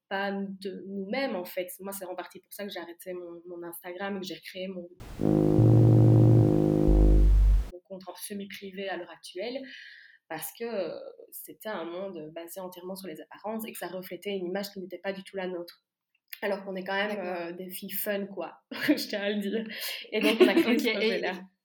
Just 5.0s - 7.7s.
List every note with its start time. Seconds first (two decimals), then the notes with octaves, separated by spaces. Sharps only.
5.20 G#1
5.58 A#2
6.87 G1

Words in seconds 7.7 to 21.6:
compte en semi-privé à l'heure actuelle parce que c'était un monde basé entièrement sur les apparences et que ça reflétait une image qui n'était pas du tout la nôtre. Alors qu'on est quand même des filles fun, quoi, je tiens à le dire. Et donc, on a créé ce projet-là.